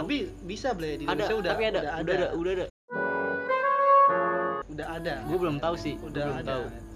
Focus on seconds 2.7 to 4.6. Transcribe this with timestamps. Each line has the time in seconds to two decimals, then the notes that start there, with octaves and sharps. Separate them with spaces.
2.91 F#2 C#3 E3 G3 A#3 B4
3.49 C5
3.63 C#5
3.77 C#5
4.07 F#2 C#3 F3 A3 D4 G#4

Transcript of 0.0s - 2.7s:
tapi bisa ble di ada Indonesia udah tapi ada udah udah ada udah ada.